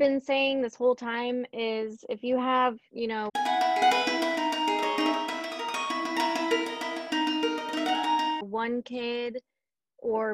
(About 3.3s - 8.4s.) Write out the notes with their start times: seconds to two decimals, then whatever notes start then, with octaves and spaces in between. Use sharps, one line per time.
3.35 G#5
3.45 E4 F#5
3.61 E4
3.76 G#4
3.82 F#5
3.91 B4 E5
4.07 E4
4.22 E4
4.37 D#4
4.52 D#4
4.68 G#4
4.79 E5
4.82 C#5 D#5
4.98 D#4 D#5
5.06 E5
5.14 D#4
5.28 E4 E5
5.44 E4
5.52 D#6
5.59 A#4
5.68 D#6
5.74 D#5 C#6
5.90 E4
6.05 E4
6.16 A#5
6.20 E4 B5
6.35 E4
6.51 A#4
6.66 D#5
6.81 E4
6.96 E4
7.12 D#4
7.27 D#4
7.43 A#4
7.58 D#5
7.69 D#5
7.73 D#4 E5
7.86 D#4 F#5
7.95 G#5
8.03 D#4 A#5
8.19 D#4